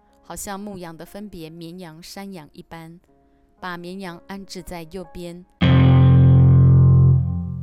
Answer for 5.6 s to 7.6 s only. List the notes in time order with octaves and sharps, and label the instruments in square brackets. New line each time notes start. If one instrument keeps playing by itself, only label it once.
[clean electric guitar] F2 C3